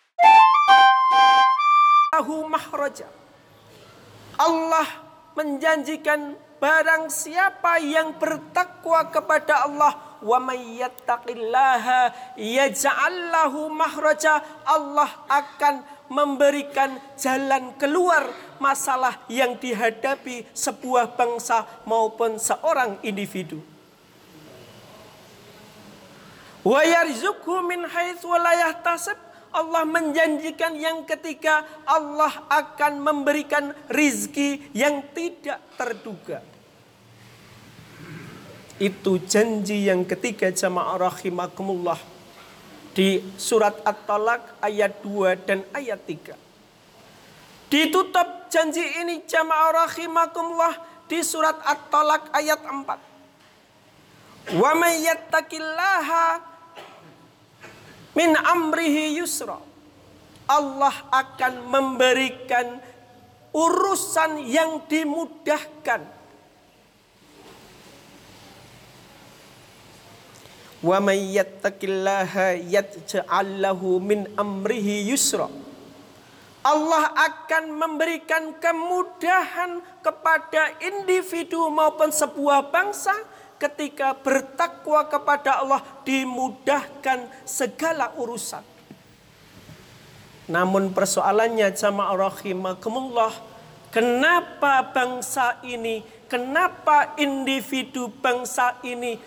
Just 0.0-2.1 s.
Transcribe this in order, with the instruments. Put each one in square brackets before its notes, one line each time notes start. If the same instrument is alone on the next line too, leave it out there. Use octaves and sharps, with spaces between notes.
[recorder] F5
[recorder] G5 [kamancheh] A5
[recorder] C6
D6
[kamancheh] G5 [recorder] C6
[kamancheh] G5
[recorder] D6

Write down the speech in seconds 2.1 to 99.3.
lahu mahraja. Allah menjanjikan barang siapa yang bertakwa kepada Allah wa may yattaqillaha yaj'al lahu Allah akan memberikan jalan keluar masalah yang dihadapi sebuah bangsa maupun seorang individu. Wa yarzuqhu min haitsu la yahtasib Allah menjanjikan yang ketiga Allah akan memberikan rizki yang tidak terduga. Itu janji yang ketiga jamaah rahimakumullah. Di surat At-Talaq ayat 2 dan ayat 3. Ditutup janji ini jamaah rahimakumullah di surat At-Talaq ayat 4. Wa may yattaqillaha min amrihi yusra. Allah akan memberikan urusan yang dimudahkan Wa may yattaqillaha yaj'al lahu min amrihi yusra. Allah akan memberikan kemudahan kepada individu maupun sebuah bangsa ketika bertakwa kepada Allah dimudahkan segala urusan. Namun persoalannya jamaah rahimakumullah, kenapa bangsa ini kenapa individu bangsa ini